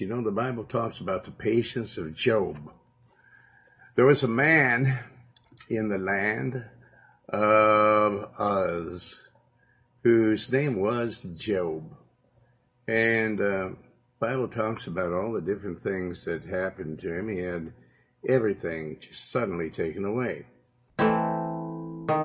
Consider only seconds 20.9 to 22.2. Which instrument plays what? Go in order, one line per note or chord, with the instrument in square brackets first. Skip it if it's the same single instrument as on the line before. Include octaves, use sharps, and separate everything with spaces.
[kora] E3 A3 C4 E4
D#3